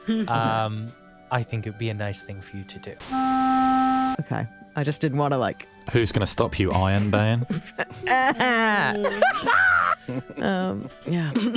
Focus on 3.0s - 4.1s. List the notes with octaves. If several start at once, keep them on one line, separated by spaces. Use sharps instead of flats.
C4